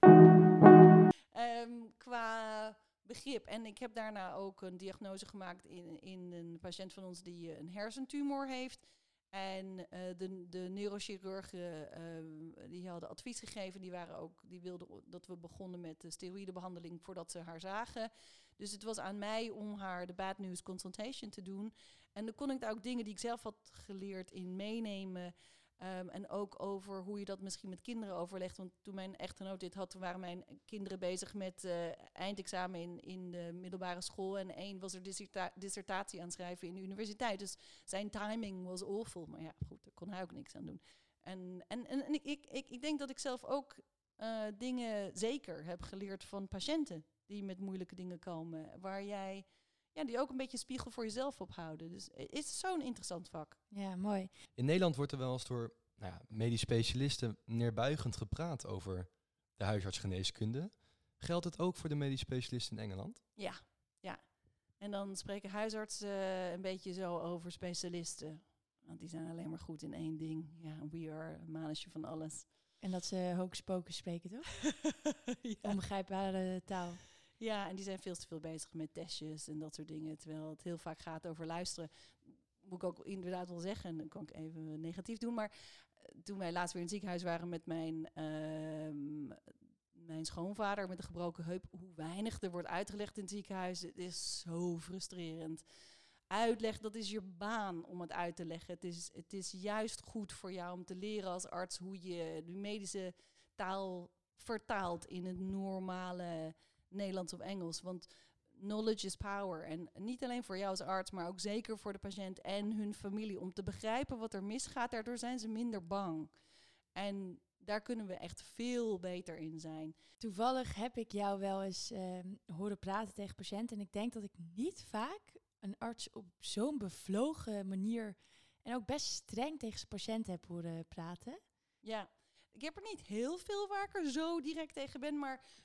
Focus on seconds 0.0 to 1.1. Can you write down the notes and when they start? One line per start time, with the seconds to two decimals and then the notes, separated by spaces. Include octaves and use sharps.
0.03 E3 G#3 D#4 F#4
0.61 E3 G#3 D#4 F#4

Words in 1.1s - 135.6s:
Ehm, qua begrip. En ik heb daarna ook een diagnose gemaakt in, in een patiënt van ons die een hersentumor heeft. En uh, de, de neurochirurgen uh, die hadden advies gegeven, die, waren ook, die wilden dat we begonnen met de steroïdebehandeling voordat ze haar zagen. Dus het was aan mij om haar de bad news consultation te doen. En dan kon ik daar ook dingen die ik zelf had geleerd in meenemen. Um, en ook over hoe je dat misschien met kinderen overlegt. Want toen mijn echtgenoot dit had, waren mijn kinderen bezig met uh, eindexamen in, in de middelbare school. En één was er disserta dissertatie aan schrijven in de universiteit. Dus zijn timing was awful. Maar ja, goed, daar kon hij ook niks aan doen. En, en, en, ik, ik, ik, denk dat ik zelf ook uh, dingen zeker heb geleerd van patiënten die met moeilijke dingen komen. Waar jij ja, die ook een beetje spiegel voor jezelf ophouden. Dus het is zo'n interessant vak. Ja, mooi. In Nederland wordt er wel eens door nou ja, medisch specialisten neerbuigend gepraat over de huisartsgeneeskunde. Geldt het ook voor de medisch specialisten in Engeland? Ja, ja. En dan spreken huisartsen uh, een beetje zo over specialisten. Want die zijn alleen maar goed in één ding. Ja, we are een van alles. En dat ze hocus pocus spreken, toch? ja. Onbegrijpbare taal. Ja, en die zijn veel te veel bezig met testjes en dat soort dingen. Terwijl het heel vaak gaat over luisteren. Moet ik ook inderdaad wel zeggen, en dan kan ik even negatief doen. Maar eh, toen wij laatst weer in het ziekenhuis waren met mijn, uh, mijn schoonvader met een gebroken heup, hoe weinig er wordt uitgelegd in het ziekenhuis, het is zo frustrerend. Uitleg, dat is je baan om het uit te leggen. Het is, het is juist goed voor jou om te leren als arts hoe je de medische taal vertaalt in het normale Nederlands of Engels. Want knowledge is power. En niet alleen voor jou als arts, maar ook zeker voor de patiënt en hun familie. Om te begrijpen wat er misgaat, daardoor zijn ze minder bang. En daar kunnen we echt veel beter in zijn. Toevallig heb ik jou wel eens uh, horen praten tegen patiënten. En ik denk dat ik niet vaak een arts op zo'n bevlogen manier en ook best streng tegen zijn patiënt heb horen praten. Ja, ik heb er niet heel veel waar ik er zo direct tegen ben, maar